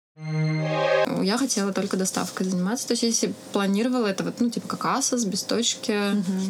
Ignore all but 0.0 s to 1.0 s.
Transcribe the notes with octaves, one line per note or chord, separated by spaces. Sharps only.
D#3 C7
G4 C5 C#5 D#5 G#5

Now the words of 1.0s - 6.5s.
Я хотела только доставкой заниматься. То есть если планировала это вот, ну, типа как Асос, без точки,